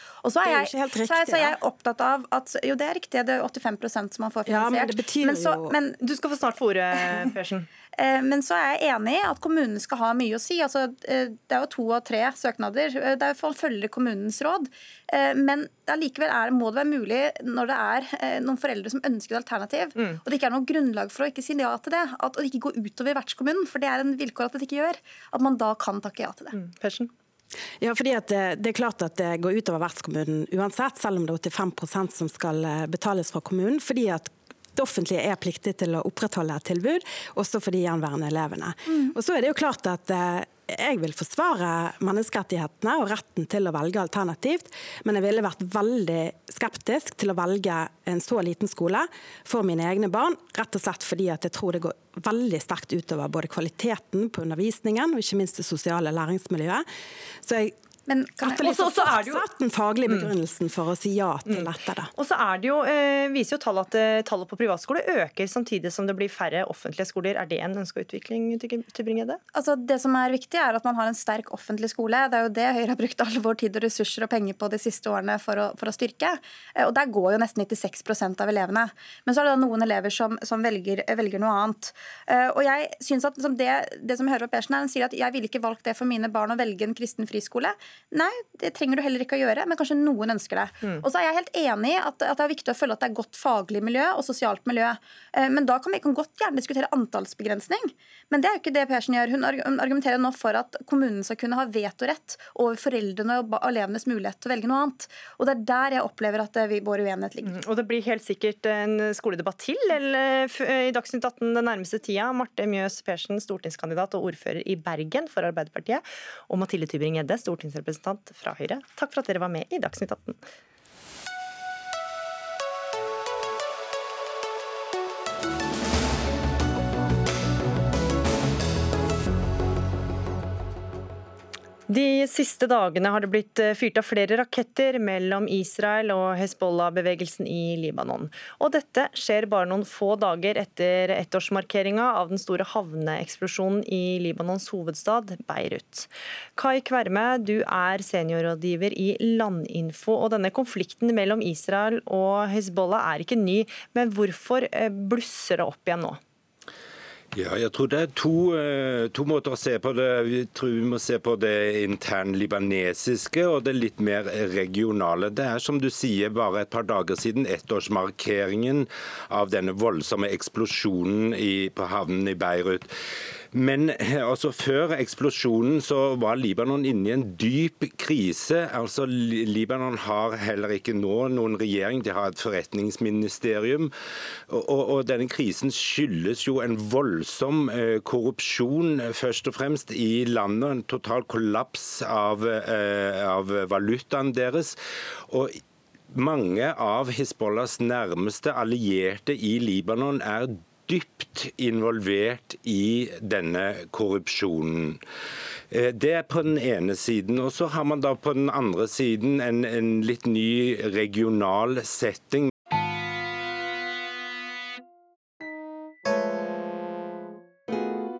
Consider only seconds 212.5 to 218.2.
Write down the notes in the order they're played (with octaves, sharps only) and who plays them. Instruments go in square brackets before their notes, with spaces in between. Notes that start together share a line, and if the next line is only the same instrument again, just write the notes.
[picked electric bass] G#2 D#3 [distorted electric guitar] B3 [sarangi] F4 [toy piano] A5
[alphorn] D#4 [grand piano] B6
[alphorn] F3 [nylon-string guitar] G#3 A3 [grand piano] B4 E5 A5 [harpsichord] C#5
[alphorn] D#3 [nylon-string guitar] A3 G#4 [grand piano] B3 F4 F#4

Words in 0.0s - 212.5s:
Og så er, jeg, riktig, så er, så er jeg opptatt av at Jo, det er riktig, det er 85% som man får finansiert. Ja, men det betyr men så, men, Du skal få snart få ordet, Persen. Eh, men så er jeg enig i at kommunene skal ha mye å si. Altså, eh, det er jo to av tre søknader. Eh, det er for å følge kommunens råd. Men allikevel må det være mulig når det er noen foreldre som ønsker et alternativ, mm. og det ikke er noe grunnlag for å ikke si ja til det, at det ikke går utover vertskommunen, for det er en vilkår at det ikke gjør, at man da kan takke ja til det. Mm. Persen? Ja, fordi det, det, er klart at det går utover vertskommunen uansett, selv om det er 85% som skal betales fra kommunen. fordi at det offentlige er pliktig til å opprettholde et tilbud, også for de gjenværende elevene. Mm. Og så er det jo klart at eh, jeg vil forsvare menneskerettighetene og retten til å velge alternativt, men jeg ville vært veldig skeptisk til å velge en så liten skole for mine egne barn, rett og slett fordi at jeg tror det går veldig sterkt utover både kvaliteten på undervisningen og ikke minst det sosiale læringsmiljøet. Så jeg men kan jeg... Også, også er det jo den faglige mm. begrunnelsen for å si ja til mm. dette. Da. Og så er det jo, eh, viser jo tallet at eh, tallet på privatskole øker samtidig som det blir færre offentlige skoler. Er det en ønska utvikling? Tybring-Gjedde? Altså, det som er viktig, er at man har en sterk offentlig skole. Det er jo det Høyre har brukt all vår tid og ressurser og penger på de siste årene for å, for å styrke. Eh, og Der går jo nesten 96% av elevene. Men så er det da noen elever som, som velger, velger, noe annet. Eh, og jeg synes at det, det, som jeg hører på Persen her, han sier at jeg ville ikke valgt det for mine barn å velge en kristen friskole. Nei, det trenger du heller ikke å gjøre, men kanskje noen ønsker det. Mm. Og så er jeg helt enig i at, at, det er viktig å følge at det er godt faglig miljø og sosialt miljø. Eh, men da kan vi kan godt gjerne diskutere antallsbegrensning. Men det er jo ikke det Persen gjør. Hun argumenterer nå for at kommunen skal kunne ha vetorett over foreldrene og elevenes mulighet til å velge noe annet. Og det er der jeg opplever at vi, vår uenighet ligger. Mm. Og det blir helt sikkert en skoledebatt til eller, i Dagsnytt 18 den nærmeste tida. Marte Mjøs Persen, stortingskandidat og ordfører i Bergen for Arbeiderpartiet, og Mathilde Tybring-Gjedde, stortingsrepresentant fra Høyre. Takk for at dere var med i Dagsnytt 18. De siste dagene har det blitt eh, fyrt av flere raketter mellom Israel og Hezbollah-bevegelsen i Libanon. Og dette skjer bare noen få dager etter ettårsmarkeringa av den store havneeksplosjonen i Libanons hovedstad, Beirut. Kai Kverme, du er seniorrådgiver i Landinfo. og Denne konflikten mellom Israel og Hezbollah er ikke ny, men hvorfor eh, blusser det opp igjen nå? Ja, jeg tror det er to, eh, to, måter å se på det. Vi tror vi må se på det intern libanesiske og det litt mer regionale. Det er som du sier, bare et par dager siden ettårsmarkeringen av denne voldsomme eksplosjonen i, på havnen i Beirut. Men altså, før eksplosjonen så var Libanon inne i en dyp krise. Altså, Libanon har heller ikke nå noen regjering, de har et forretningsministerium. Og, og, og denne krisen skyldes jo en voldsom eh, korrupsjon, først og fremst i landet. En total kollaps av, eh, av valutaen deres. Og mange av Hizbollahs nærmeste allierte i Libanon er dypt involvert i denne korrupsjonen. Eh, det er på den ene siden. Og så har man da på den andre siden en, en litt ny regional setting